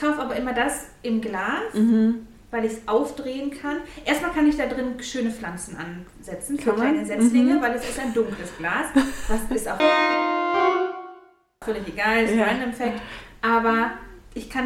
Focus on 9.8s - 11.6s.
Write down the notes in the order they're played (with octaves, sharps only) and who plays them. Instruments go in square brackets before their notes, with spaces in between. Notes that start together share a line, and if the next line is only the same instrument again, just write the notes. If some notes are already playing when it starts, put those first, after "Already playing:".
Already playing: [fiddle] D#4 [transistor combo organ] F4
[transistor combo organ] G4
F#4